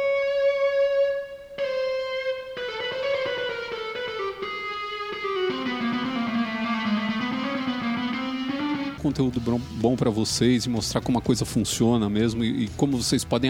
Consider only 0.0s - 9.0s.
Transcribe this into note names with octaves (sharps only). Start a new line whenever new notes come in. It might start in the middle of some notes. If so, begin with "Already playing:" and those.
Already playing: C#5
C#5
C5
B4
A4
B4
C5
C#5
C5
B4
B4
A#4
A4
B4
A4
G4
G#4
G#4
G4
F#4
C4
B3
A#3
B3
C4
A#3
A3
A#3
A3
A#3
A3
G#3
A3
A3
B3
C4
C#4
C4
B3
A#3
B3
C4
C#4
D4
C#4